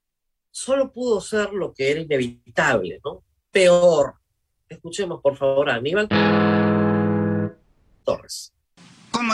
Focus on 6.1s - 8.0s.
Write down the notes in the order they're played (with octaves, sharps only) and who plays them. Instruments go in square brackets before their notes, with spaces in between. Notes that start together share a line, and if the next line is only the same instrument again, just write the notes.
[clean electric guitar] G#2 E3 G#3